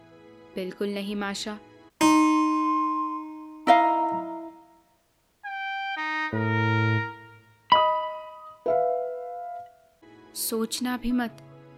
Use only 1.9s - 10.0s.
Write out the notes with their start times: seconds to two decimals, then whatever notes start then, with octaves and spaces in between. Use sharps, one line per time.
2.01 D#4 C6
3.67 E4 D#5 F5 A#5
5.45 G5
5.97 D#4
6.33 A2 A#4
7.72 D#5 B5 D#6
8.66 B4 E5 F5